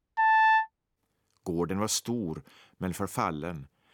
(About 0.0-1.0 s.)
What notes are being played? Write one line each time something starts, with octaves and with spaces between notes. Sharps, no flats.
A5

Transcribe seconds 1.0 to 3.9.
Gården var stor, men förfallen.